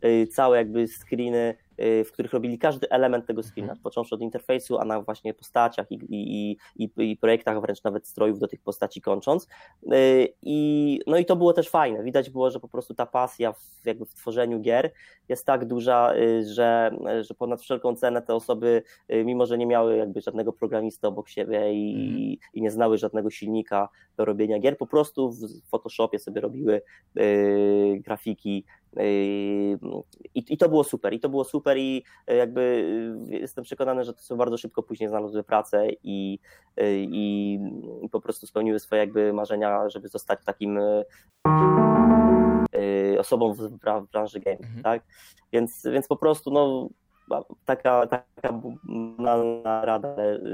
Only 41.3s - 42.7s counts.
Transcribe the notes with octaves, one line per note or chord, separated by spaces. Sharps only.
D#3
F#3
A3
D#2
A3
F#3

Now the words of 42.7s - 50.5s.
osobą w, w branży game, mhm. tak? Więc, więc po prostu no taka, taka banalna rada,